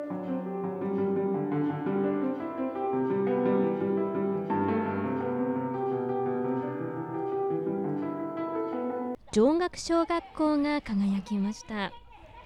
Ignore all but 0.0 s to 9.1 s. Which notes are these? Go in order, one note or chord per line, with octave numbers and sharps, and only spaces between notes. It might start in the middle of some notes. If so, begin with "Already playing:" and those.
Already playing: D4
F#3
C4
G4
F#3
G3
G3
G3
D3
D3
D3
G3
D4
C4
E4
C4
G4
C3
G3
B3
G3
E3
G3
E4
G3
E3
G2
A3
G2
C3
B3
C3
C3
G4
B2
G4
B2
C3
D4
E3
E3
G4
G4
E3
G3
D3
E4
E4
E4
A4
B3
B3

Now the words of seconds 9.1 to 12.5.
上学小学校が輝きました。